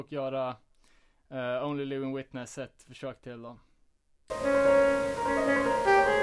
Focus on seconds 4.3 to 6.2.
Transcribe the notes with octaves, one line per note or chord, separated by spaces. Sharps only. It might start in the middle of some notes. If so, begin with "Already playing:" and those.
Already playing: A#4 C5 C#5 D#5
C#4 C#5
C5
A#4 C#5
A#4
C#4 C5
D#5
C#4 C#5
C5
A#4
G4
C#5
G#4 C5